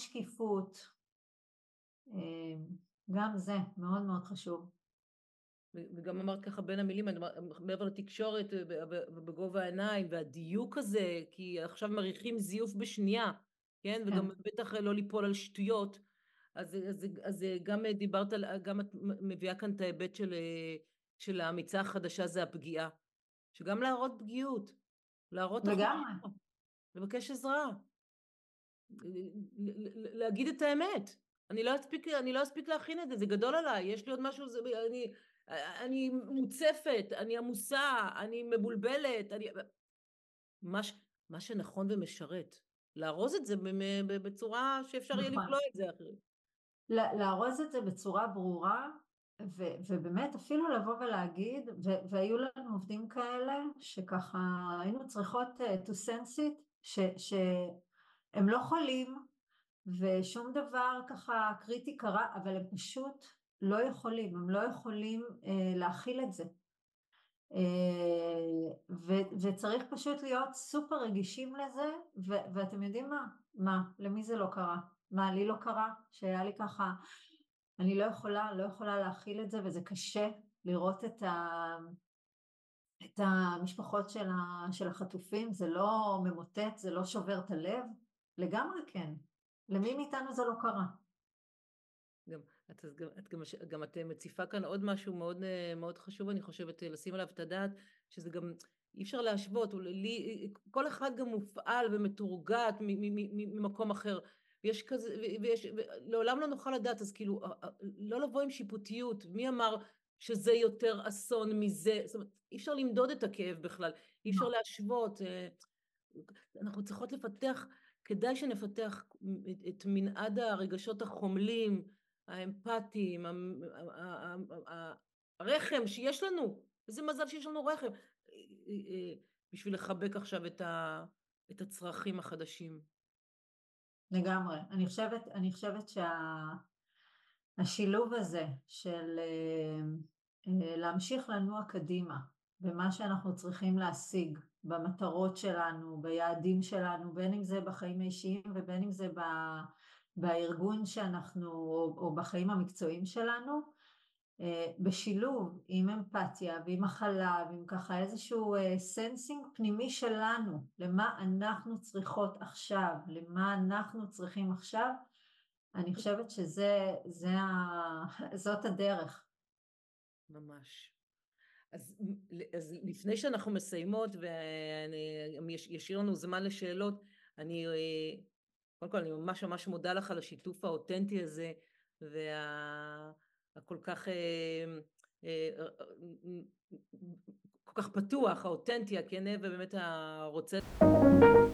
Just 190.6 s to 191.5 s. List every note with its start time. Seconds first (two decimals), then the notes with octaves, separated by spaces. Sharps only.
190.81 G#1 D#4
190.94 D#4
191.02 C#4
191.12 G#1
191.22 A#4
191.34 A#4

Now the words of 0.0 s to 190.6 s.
שקיפות, גם זה מאוד מאוד חשוב. וגם אמרת ככה בין המילים, מעבר לתקשורת ובגובה העיניים והדיוק הזה, כי עכשיו מריחים זיוף בשנייה, כן? כן. וגם בטח לא ליפול על שטויות. אז, אז, אז גם דיברת על, גם את מביאה כאן את ההיבט של, של האמיצה החדשה זה הפגיעה. שגם להראות פגיעות, להראות... לגמרי. לבקש עזרה. להגיד את האמת. אני לא אספיק, אני לא אספיק להכין את זה, זה גדול עליי, יש לי עוד משהו, זה, אני, אני מוצפת, אני עמוסה, אני מבולבלת, אני... מה, מה שנכון ומשרת. לארוז את זה בצורה שאפשר יהיה נכון. לבלוע את זה אחרים. לארוז את זה בצורה ברורה ו- ובאמת אפילו לבוא ולהגיד, ו- והיו לנו עובדים כאלה שככה היינו צריכות uh, to sense it, ש- שהם לא חולים ושום דבר ככה קריטי קרה, אבל הם פשוט לא יכולים, הם לא יכולים uh, להכיל את זה. Uh, ו- וצריך פשוט להיות סופר רגישים לזה, ו- ואתם יודעים מה? מה? למי זה לא קרה? מה לי לא קרה, שהיה לי ככה, אני לא יכולה, לא יכולה להכיל את זה וזה קשה לראות את, ה, את המשפחות של, ה, של החטופים, זה לא ממוטט, זה לא שובר את הלב, לגמרי כן, למי מאיתנו זה לא קרה. גם את, גם, את, גם, גם את מציפה כאן עוד משהו מאוד, מאוד חשוב, אני חושבת, לשים עליו את הדעת, שזה גם, אי אפשר להשוות, לי, כל אחד גם מופעל ומתורגת ממקום אחר. ויש כזה, ויש, לעולם לא נוכל לדעת, אז כאילו, לא לבוא עם שיפוטיות, מי אמר שזה יותר אסון מזה, זאת אומרת, אי אפשר למדוד את הכאב בכלל, אי אפשר. להשוות, אה, אנחנו צריכות לפתח, כדאי שנפתח את מנעד הרגשות החומלים, האמפתיים, הרחם שיש לנו, איזה מזל שיש לנו רחם, אה, אה, בשביל לחבק עכשיו את, ה, את הצרכים החדשים. לגמרי. אני חושבת, אני חושבת שהשילוב שה, הזה של להמשיך לנוע קדימה במה שאנחנו צריכים להשיג, במטרות שלנו, ביעדים שלנו, בין אם זה בחיים האישיים ובין אם זה ב, בארגון שאנחנו, או, או בחיים המקצועיים שלנו, אה, בשילוב עם אמפתיה ועם הכלה ועם ככה איזשהו sensing אה, פנימי שלנו למה אנחנו צריכות עכשיו, למה אנחנו צריכים עכשיו, אני חושבת שזאת הדרך. ממש. אז, אז לפני שאנחנו מסיימות וישאיר לנו זמן לשאלות, אני קודם כל אני ממש ממש מודה לך על השיתוף האותנטי הזה והכל כך אה, כל כך פתוח, האותנטי, הכן ובאמת הרוצה